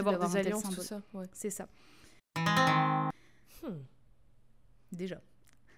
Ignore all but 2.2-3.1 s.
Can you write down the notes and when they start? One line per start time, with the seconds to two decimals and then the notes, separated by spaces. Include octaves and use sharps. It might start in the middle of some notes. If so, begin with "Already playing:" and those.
2.36 E3
2.46 G#3
2.57 C4
2.67 D#3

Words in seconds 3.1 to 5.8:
Hmm. déjà.